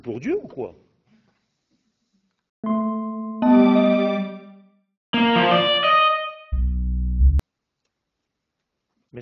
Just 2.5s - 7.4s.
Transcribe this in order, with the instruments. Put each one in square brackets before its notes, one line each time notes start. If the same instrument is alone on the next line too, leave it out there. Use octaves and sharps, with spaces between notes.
[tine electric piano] A3 C6
[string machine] G3 D6 [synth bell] B3 [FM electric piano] D#5 A5
[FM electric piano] D#5
[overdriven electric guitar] A#3
F3
D5
D#5
[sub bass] B1
C#2